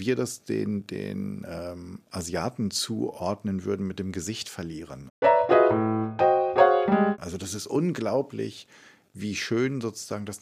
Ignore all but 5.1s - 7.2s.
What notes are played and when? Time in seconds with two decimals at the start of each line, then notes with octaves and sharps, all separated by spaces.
5.22 B4 C#5 D5 E5 A#5
5.49 F4 F#4 G#4 B4 D#5 E5
5.70 A2
6.19 F#4 C5 D#5 G5
6.56 F#4 G#4 C5 C#5 F5 F#5
6.88 G3 G#3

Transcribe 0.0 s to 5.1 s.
wir das den, den ähm, Asiaten zuordnen würden mit dem Gesicht verlieren.